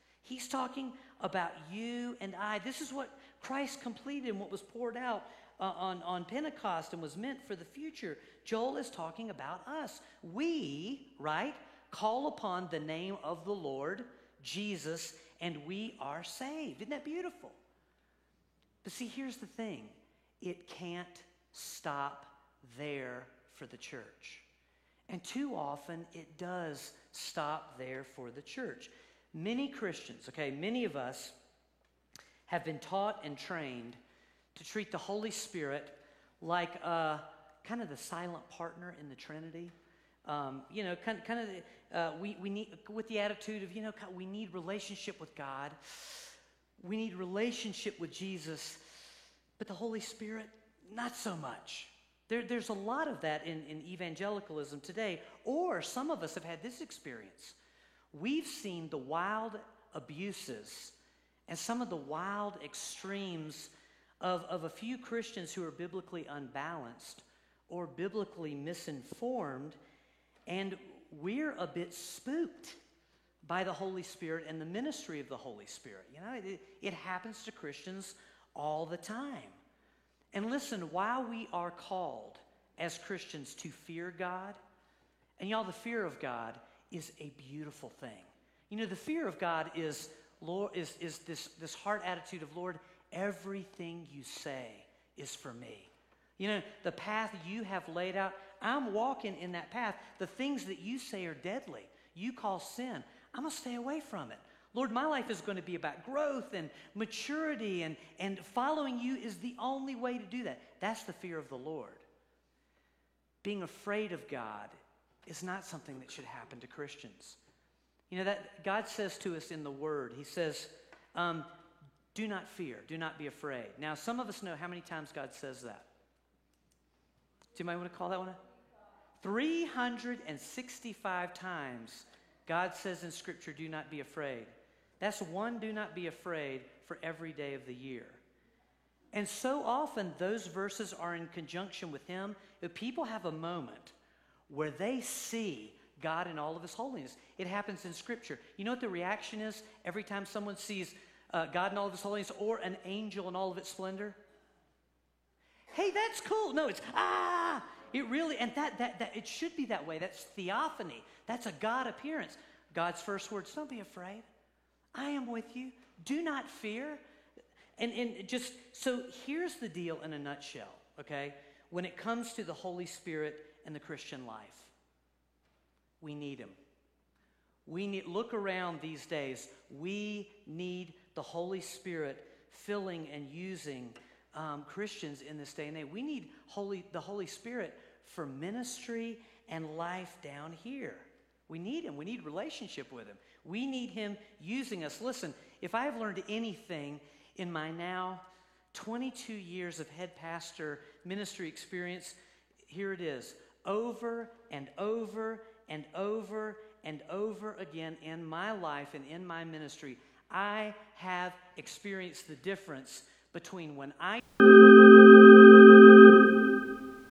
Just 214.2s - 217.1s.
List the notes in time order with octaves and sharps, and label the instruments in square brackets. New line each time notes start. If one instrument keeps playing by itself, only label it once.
[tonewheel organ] A3 C4 G4 D#6 G6